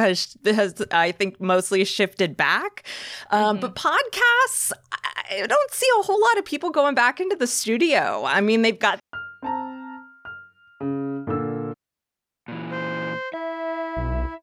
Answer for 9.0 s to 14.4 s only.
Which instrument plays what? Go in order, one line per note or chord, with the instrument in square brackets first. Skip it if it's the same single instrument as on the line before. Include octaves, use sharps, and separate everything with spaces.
[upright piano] F6
C4 A5 A#5
F6
C#3
A#2 D3 E6
[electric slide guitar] A#2 E3
[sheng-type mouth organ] C5
[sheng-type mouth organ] E4 [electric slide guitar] E5
[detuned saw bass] B1